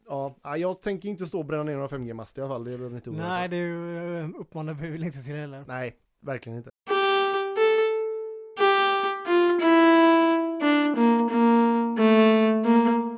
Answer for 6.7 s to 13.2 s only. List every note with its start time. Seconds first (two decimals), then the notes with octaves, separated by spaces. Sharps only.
6.88 G4
7.57 A4
8.58 G4
9.26 F4
9.60 E4
10.62 D4
10.96 A#3
11.29 A#3
11.97 A3
12.65 A#3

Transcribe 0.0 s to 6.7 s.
Ja, ja, jag tänker inte stå och bränna ner några 5G-master i alla fall. Det behöver inte oroa Nej, det eh, uppmanar vi väl inte till heller. Nej, verkligen inte.